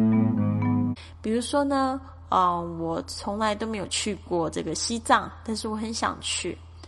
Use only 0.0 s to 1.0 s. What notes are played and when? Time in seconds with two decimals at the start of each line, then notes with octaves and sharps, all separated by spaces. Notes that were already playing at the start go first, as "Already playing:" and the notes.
Already playing: A2
0.12 G3 B3
0.37 G#2 D#3
0.62 F#3 B3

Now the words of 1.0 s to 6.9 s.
比如说呢，嗯，我从来都没有去过这个西藏，但是我很想去。